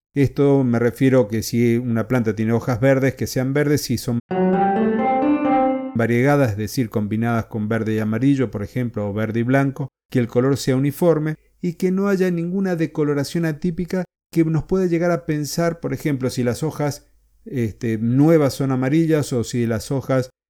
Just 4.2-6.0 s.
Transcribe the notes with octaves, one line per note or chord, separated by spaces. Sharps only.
F#3
G3
A3
C4
D4
C4